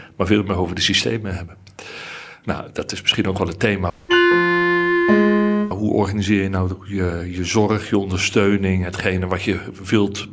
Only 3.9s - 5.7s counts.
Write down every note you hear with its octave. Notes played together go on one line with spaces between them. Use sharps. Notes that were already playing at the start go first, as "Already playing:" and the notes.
F4 F#6 F7 F#7
F3
G#3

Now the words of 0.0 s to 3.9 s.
maar veel meer over de systemen hebben. Nou, dat is misschien ook wel het thema.